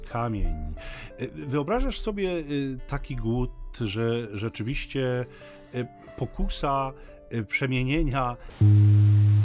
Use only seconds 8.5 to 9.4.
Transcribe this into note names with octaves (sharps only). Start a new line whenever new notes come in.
G#2